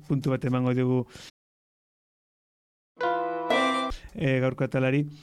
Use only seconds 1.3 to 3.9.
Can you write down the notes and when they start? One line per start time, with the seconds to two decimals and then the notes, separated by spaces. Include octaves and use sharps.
3.01 E3 F4 B4
3.50 C4 E5 D6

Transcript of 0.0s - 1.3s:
puntu bat emango dugu